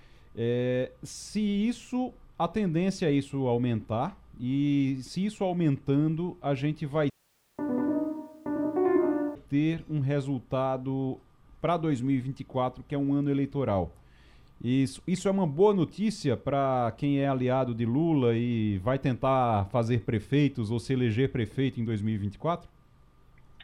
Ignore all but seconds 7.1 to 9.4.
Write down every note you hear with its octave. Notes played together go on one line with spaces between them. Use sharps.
D4
B3
D4
D#4
D4
D#4
D4
F#4
F4
D#4
D4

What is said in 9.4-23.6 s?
ter um resultado para 2024, que é um ano eleitoral. Isso, isso é uma boa notícia para quem é aliado de Lula e vai tentar fazer prefeitos ou se eleger prefeito em 2024?